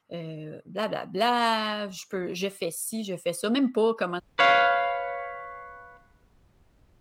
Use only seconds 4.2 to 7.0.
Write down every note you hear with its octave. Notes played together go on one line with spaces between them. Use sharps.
B4 C#5 F5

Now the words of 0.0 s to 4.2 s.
blablabla, euh, euh, bla, je, peux, je fais ci, je fais ça, même pas comment